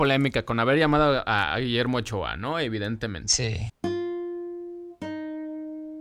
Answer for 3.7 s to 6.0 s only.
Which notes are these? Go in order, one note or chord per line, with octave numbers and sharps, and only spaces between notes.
F4
D#4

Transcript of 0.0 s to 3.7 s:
polémica con haber llamado a, Guillermo Ochoa, ¿no? Evidentemente. Sí.